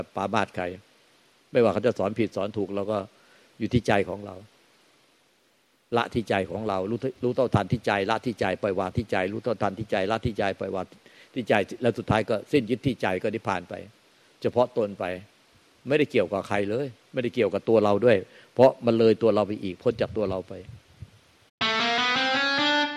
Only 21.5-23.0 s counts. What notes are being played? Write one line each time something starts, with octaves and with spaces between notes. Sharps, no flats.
A3
A#3
B3
C4
C#4
D4